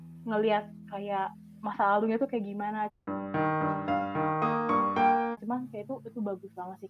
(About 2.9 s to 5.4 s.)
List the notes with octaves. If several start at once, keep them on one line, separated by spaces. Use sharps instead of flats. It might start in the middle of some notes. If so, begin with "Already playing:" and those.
G2
D#3
G2
G2 F5
D#3
A#3 D#6
G2 C#6
A#3 G5